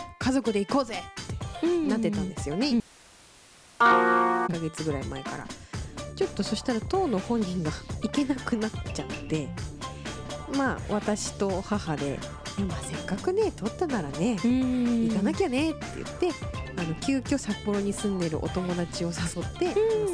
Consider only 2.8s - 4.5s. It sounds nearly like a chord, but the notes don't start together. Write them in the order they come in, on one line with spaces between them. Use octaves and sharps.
A#3 F#4 F3